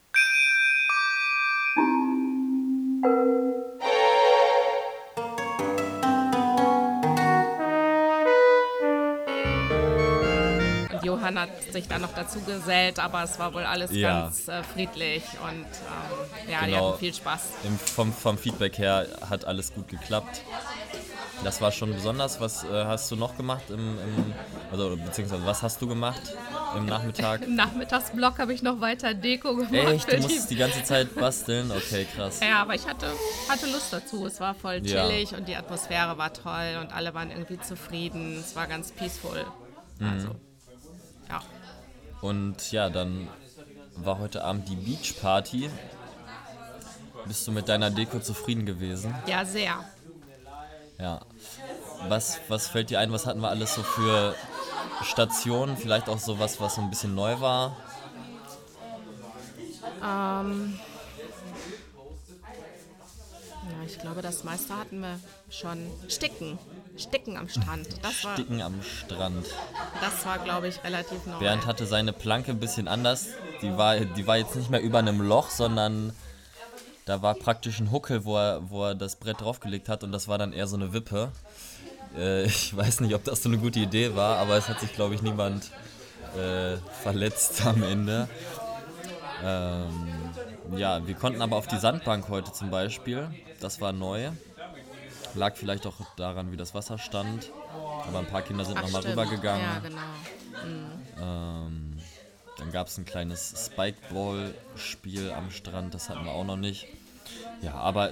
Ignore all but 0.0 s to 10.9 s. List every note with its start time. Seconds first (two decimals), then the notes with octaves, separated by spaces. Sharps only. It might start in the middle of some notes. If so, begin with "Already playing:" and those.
0.14 G6 D7 D#7
0.90 D6
1.76 C4 D#4 E4 G4
3.03 A#4 B4 F#5
3.82 A4 B4 C#5 F5 G5 A#5
5.17 A#3
5.38 C#5
5.59 G2
5.78 E5
6.03 C4
6.32 B3
6.57 C#4
7.03 D#3
7.17 F#4
7.59 D#4
8.25 B4
8.81 D4
9.27 C#4 A4 B4
9.45 C2 D5
9.70 D2 D#3 A3 G4 A4
9.98 C#6
10.22 A#1 G#4 C5 F5
10.59 G#2 F3 A#4 A6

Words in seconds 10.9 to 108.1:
Und Johann hat sich dann noch dazu gesellt, aber es war wohl alles Ja. ganz äh, friedlich und ähm, ja, die Genau. hatten viel Spaß. Im, vom, vom Feedback her hat alles gut geklappt. Das war schon besonders. Was äh, hast du noch gemacht im, im also beziehungsweise was hast du gemacht im Nachmittag? Im Nachmittagsblock habe ich noch weiter Deko gemacht. Echt? Du die musstest die ganze Zeit basteln? Okay, krass. Ja, aber ich hatte, hatte Lust dazu. Es war voll Ja. chillig und die Atmosphäre war toll und alle waren irgendwie zufrieden. Es war ganz peaceful. Mhm. Also, ja. Und ja, dann war heute Abend die Beachparty. Bist du mit deiner Deko zufrieden gewesen? Ja, sehr. Ja. Was, was fällt dir ein? Was hatten wir alles so für Stationen? Vielleicht auch sowas, was so ein bisschen neu war? Ähm, ja, ich glaube, das meiste hatten wir schon. Sticken. Sticken am Strand. Das war, Sticken am Strand. das war glaube ich, relativ neu. Bernd hatte seine Planke ein bisschen anders. Die war, die war jetzt nicht mehr über einem Loch, sondern da war praktisch ein Huckel, wo er, wo er das Brett draufgelegt hat und das war dann eher so eine Wippe. Äh, ich weiß nicht, ob das so eine gute Idee war, aber es hat sich, glaube ich, niemand äh, verletzt am Ende. Ähm, ja, wir konnten aber auf die Sandbank heute zum Beispiel. Das war neu. Lag vielleicht auch daran, wie das Wasser stand. Aber ein paar Kinder sind nochmal rübergegangen. Ja, genau. Ähm, dann gab es ein kleines Spikeball-Spiel am Strand, das hatten wir auch noch nicht. Ja, aber